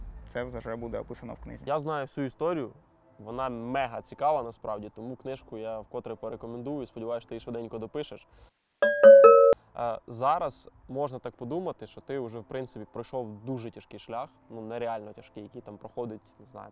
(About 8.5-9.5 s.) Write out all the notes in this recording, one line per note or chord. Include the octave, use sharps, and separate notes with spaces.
D5
C#5
A#4